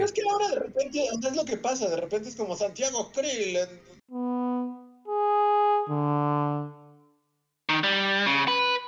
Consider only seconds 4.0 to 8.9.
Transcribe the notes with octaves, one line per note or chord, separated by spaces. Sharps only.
B3
G#4
D3
D#3
G3
C#3
B4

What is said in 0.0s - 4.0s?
es que ahora de repente, es lo que pasa, de repente es como Santiago Krill en-